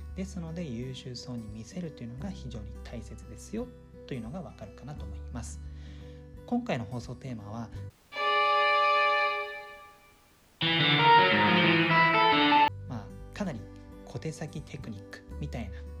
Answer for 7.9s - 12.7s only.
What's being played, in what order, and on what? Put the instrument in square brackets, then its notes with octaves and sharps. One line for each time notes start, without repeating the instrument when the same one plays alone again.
[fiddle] G#4 D5
[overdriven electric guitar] E3
D3
A#4
F#3
G#2
F3
E3
E4
A4
D3
A5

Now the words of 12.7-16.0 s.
まあ、かなり小手先テクニックみたいな